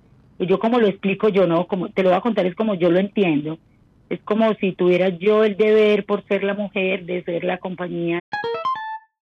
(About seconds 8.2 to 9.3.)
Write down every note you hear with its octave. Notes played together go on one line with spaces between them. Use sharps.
G#5
A#4
E5
C6
A5